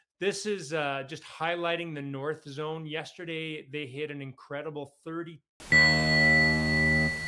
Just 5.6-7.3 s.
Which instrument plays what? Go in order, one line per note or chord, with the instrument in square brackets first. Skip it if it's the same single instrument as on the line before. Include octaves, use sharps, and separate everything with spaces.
[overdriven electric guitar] D#2 [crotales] B6